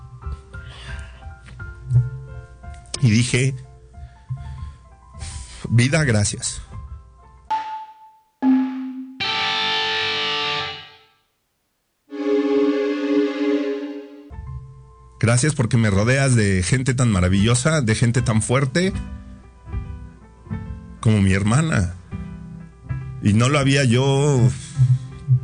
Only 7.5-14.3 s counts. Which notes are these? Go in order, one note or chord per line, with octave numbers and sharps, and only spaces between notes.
A5
C4
G4 A4
C#4 D4 G#4 C5 C#5